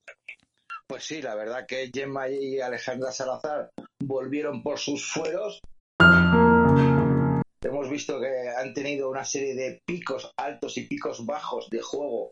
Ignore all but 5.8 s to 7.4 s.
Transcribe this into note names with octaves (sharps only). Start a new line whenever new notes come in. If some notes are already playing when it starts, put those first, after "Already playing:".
F2 F6
A#3
C#3
C#3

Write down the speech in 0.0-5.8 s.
Pues sí, la verdad que Gemma y Alejandra Salazar volvieron por sus fueros.